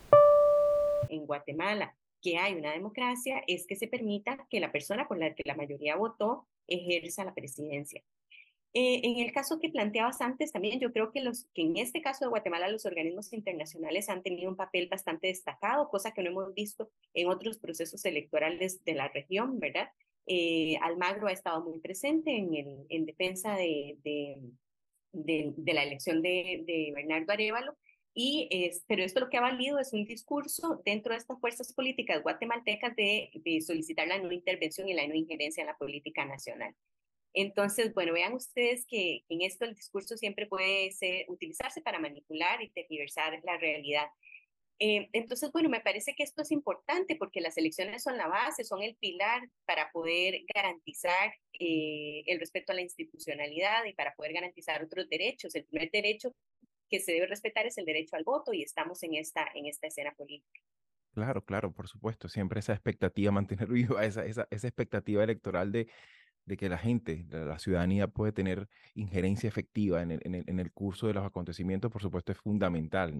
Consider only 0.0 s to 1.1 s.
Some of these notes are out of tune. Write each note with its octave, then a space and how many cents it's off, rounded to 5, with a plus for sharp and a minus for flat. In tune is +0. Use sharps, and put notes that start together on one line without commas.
D5 -5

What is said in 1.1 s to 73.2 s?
en Guatemala que hay una democracia es que se permita que la persona por la que la mayoría votó ejerza la presidencia. Eh, en el caso que planteabas antes, también yo creo que, los, que en este caso de Guatemala los organismos internacionales han tenido un papel bastante destacado, cosa que no hemos visto en otros procesos electorales de la región, ¿verdad? Eh, Almagro ha estado muy presente en, el, en defensa de, de, de, la elección de, de Bernardo Arevalo, y es, pero esto lo que ha valido es un discurso dentro de estas fuerzas políticas guatemaltecas de, de solicitar la no intervención y la no injerencia en la política nacional. Entonces, bueno, vean ustedes que en esto el discurso siempre puede ser, utilizarse para manipular y tergiversar la realidad. Eh, entonces, bueno, me parece que esto es importante porque las elecciones son la base, son el pilar para poder garantizar eh, el respeto a la institucionalidad y para poder garantizar otros derechos. El primer derecho que se debe respetar es el derecho al voto y estamos en esta, en esta escena política. Claro, claro, por supuesto. Siempre esa expectativa, mantener viva esa, esa, esa expectativa electoral de de que la gente, la ciudadanía puede tener injerencia efectiva en el, en, el, curso de los acontecimientos, por supuesto, es fundamental,